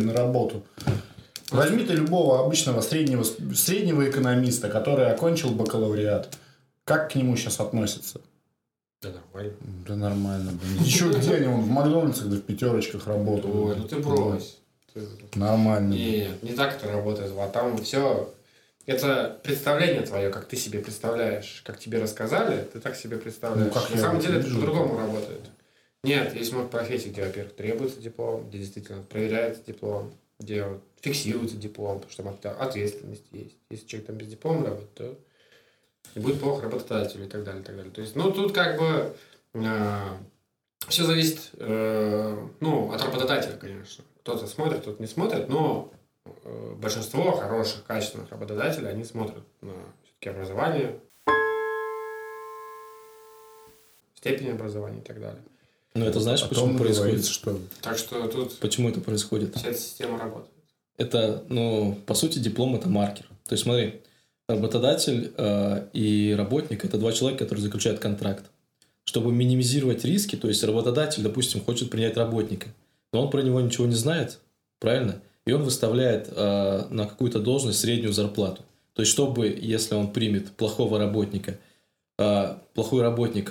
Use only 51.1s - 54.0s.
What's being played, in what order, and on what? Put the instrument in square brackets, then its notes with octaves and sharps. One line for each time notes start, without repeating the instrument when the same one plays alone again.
[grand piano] A4 C6 G#6